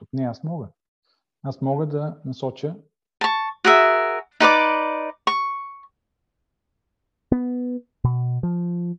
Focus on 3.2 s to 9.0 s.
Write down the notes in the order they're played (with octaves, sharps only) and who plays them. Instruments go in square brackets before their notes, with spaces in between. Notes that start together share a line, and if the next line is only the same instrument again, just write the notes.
[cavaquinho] A5 C#6
F#4 G#4 A#4 E5
D#4 B4 D5 D6
C#6
[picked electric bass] B3
B2
F3